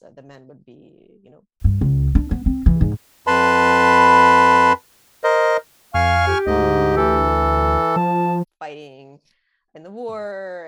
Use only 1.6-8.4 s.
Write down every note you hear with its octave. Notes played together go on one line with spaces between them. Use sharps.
G2
C#2
D4
B3
C4
E3
G#2
F2 B4 A5 B5 C6
A#4 C5 D#5
F2 F5 G#5 C#6 F6
G4
D2 G#2 D#5
E3 A4
F3 A5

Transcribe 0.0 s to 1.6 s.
uh, the men would be, you know,